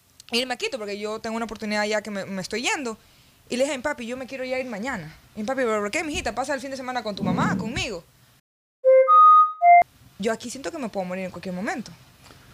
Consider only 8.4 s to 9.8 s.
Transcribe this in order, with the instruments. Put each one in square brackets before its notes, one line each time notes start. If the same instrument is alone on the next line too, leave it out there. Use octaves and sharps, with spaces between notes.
[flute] C5
D#6
F5